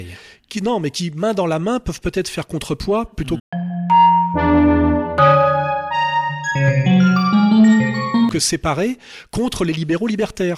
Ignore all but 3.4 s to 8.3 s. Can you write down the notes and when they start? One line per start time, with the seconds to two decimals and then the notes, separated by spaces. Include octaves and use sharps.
3.53 F3
3.90 A#5
4.34 E2 D4
5.18 D3 C#5 G#5 D#6
5.91 A#5
6.44 G#6
6.55 C#3
6.68 C3
6.86 F#3
7.00 F6
7.16 D6
7.33 G#3
7.51 A3
7.64 A#6
7.80 C3
7.94 C#6
8.14 A#3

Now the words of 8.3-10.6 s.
que séparer contre les libéraux libertaires.